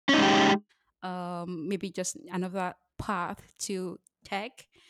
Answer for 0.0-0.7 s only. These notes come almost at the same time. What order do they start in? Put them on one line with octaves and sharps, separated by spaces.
C#4 D#4 G#3 G4